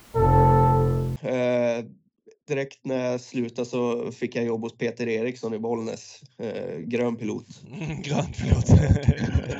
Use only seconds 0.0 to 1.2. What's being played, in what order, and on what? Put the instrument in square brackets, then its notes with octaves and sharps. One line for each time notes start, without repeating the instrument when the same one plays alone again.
[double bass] F1 [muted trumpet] A4